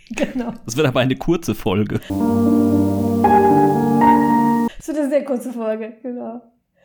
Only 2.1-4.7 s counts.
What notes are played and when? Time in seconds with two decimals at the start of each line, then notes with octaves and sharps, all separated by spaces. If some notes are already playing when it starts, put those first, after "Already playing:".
Already playing: G2
2.20 A#3
2.46 G2
2.73 G2
2.97 A#3
3.23 G3 G#5
3.50 D3
3.75 A#3
4.01 D3 A#5
4.28 A#3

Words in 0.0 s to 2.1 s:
genau. Das wird aber eine kurze Folge.